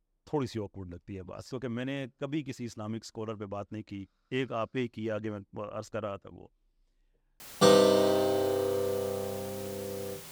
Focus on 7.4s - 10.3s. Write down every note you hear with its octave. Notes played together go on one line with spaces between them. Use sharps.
G2 C3 D#4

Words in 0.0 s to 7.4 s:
تھوڑی سی آکورڈ لگتی ہے بات کیونکہ میں نے کبھی کسی اسلامک اسکالر پہ بات نہیں کی۔ ایک آپ ہی کی، آگے میں عرض کر رہا تھا وہ۔